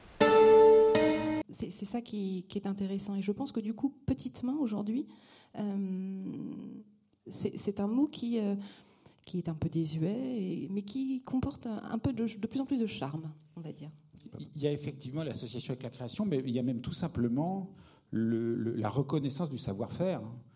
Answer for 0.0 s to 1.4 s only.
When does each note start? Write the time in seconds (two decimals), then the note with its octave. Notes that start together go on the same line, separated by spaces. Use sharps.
0.21 D4 A4
0.95 D#4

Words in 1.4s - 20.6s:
C'est ça qui, est intéressant. Et je pense que du coup, petitement aujourd'hui, c'est un mot qui, est un peu désuet, mais qui comporte un peu de, de, plus en plus de charme, on va dire. Il y a effectivement l'association avec la création, mais il y a même tout simplement la reconnaissance du savoir-faire.